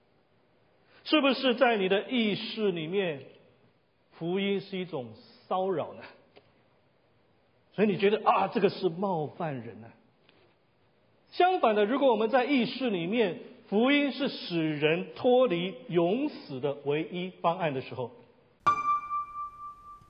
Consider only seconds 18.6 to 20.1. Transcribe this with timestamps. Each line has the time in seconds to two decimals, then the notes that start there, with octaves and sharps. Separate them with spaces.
18.67 D6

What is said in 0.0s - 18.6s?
是不是在你的意识里面，福音是一种骚扰呢？所以你觉得啊，这个是冒犯人呢？相反的，如果我们在意识里面，福音是使人脱离永死的唯一方案的时候，